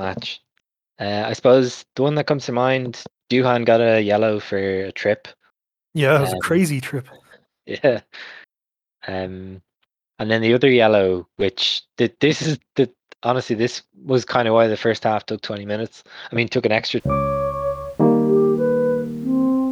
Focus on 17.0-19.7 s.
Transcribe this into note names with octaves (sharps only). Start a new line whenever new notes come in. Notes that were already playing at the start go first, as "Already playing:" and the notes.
C#2 C#5 D6
D#3 G3 A#3
G4
B4
C4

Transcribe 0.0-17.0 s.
match. Uh, I suppose the one that comes to mind, Duhan got a yellow for a trip. Yeah, it was Um, a crazy trip. Yeah. Um, and then the other yellow, which th- this is the honestly, this was kind of why the first half took 20 minutes. I mean, took an extra